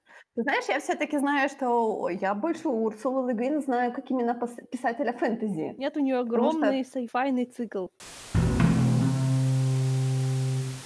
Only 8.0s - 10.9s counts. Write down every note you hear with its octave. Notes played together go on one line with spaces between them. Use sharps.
A1 E2 B2 E3
B2 E3 A3 C4
C3